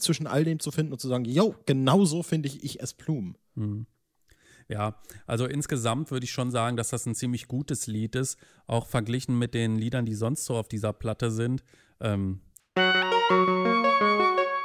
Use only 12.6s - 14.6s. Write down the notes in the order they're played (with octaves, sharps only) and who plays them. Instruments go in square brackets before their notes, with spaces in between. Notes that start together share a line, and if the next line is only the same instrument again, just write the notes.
[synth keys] F#3 [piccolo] F#5
[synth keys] F#3
[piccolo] A#5
[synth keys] A#4
[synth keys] F#3 [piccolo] C#6
[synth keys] F#3
A#3
C#5
G#3
F#4
C#5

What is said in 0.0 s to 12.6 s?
zwischen all dem zu finden und zu sagen, yo, genau so finde ich ich es Plum. Hm. Ja, also insgesamt würde ich schon sagen, dass das ein ziemlich gutes Lied ist, auch verglichen mit den Liedern, die sonst so auf dieser Platte sind. Ähm,